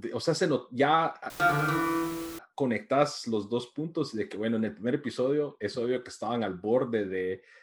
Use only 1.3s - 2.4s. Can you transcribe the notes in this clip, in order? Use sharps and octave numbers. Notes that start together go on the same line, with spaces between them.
F3
D3
D#3
E3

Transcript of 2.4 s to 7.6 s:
conectas los dos puntos de que, bueno, en el primer episodio es obvio que estaban al borde de,